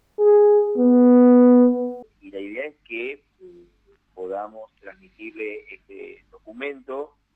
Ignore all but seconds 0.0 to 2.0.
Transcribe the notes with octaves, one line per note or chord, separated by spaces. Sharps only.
G#4
B3